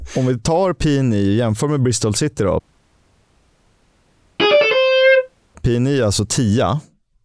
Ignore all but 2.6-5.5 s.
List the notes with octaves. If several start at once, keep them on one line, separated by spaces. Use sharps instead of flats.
G#4
D5
A4
C5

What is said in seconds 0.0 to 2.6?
Om vi tar PNI och jämför med Bristol City då.